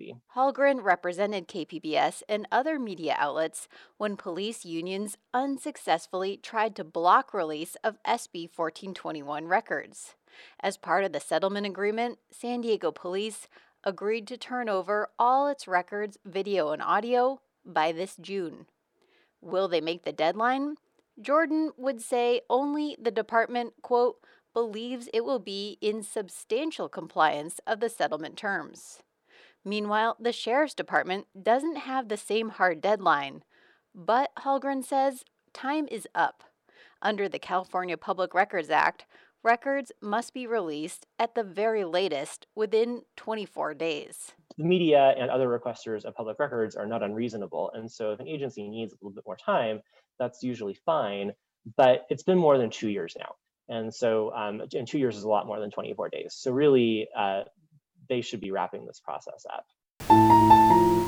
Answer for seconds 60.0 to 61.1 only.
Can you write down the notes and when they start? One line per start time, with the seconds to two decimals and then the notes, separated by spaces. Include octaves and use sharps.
60.10 A2 A5
60.30 A#5
60.41 A2
60.50 A5
60.70 F3 A#5